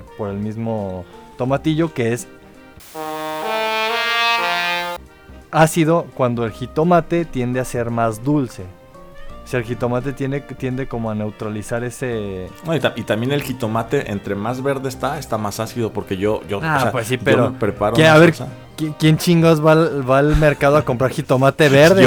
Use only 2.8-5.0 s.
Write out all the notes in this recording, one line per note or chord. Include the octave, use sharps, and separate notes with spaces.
D#3
A3
A#3
F3